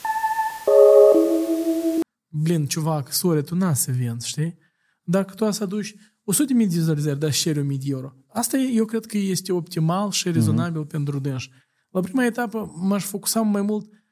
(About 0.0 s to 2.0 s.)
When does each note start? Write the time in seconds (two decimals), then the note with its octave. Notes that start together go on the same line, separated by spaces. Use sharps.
0.05 A5
0.67 G#4 C#5 D#5
1.14 E4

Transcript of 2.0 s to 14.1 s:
blin, ceva, că sore, tu n-a să vinzi, știi? Dacă tu să aduci 100.000 de vizualizări, dar șeri 1.000 de euro, asta eu cred că este optimal și rezonabil uh-huh. pentru dânși. La prima etapă m-aș focusa mai mult